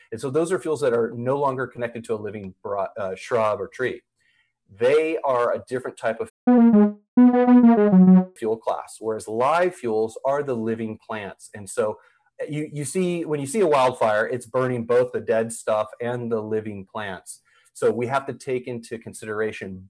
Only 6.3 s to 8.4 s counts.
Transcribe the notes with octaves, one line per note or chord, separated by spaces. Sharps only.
B3
A#3
G#3
B3
B3
B3
A#3
G#3
F#3
F#3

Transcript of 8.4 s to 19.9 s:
fuel class, whereas live fuels are the living plants. And so uh, you, you see, when you see a wildfire, it's burning both the dead stuff and the living plants. So we have to take into consideration